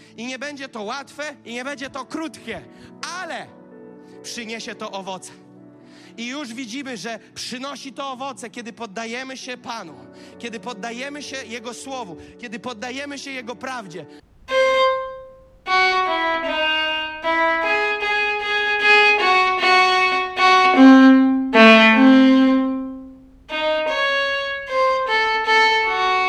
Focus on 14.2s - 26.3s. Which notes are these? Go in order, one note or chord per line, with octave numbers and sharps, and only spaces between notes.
C5
F#4
E4
D#4
E4
G#4
G#4
G#4
G#4
F#4
F#4
F#4
C4
A3
C4
D#4
C#5
C5
A4
A4
F#4